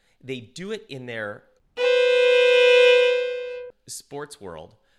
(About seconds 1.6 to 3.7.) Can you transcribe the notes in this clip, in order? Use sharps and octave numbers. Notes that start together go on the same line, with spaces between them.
B4 C5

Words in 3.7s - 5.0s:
sports world,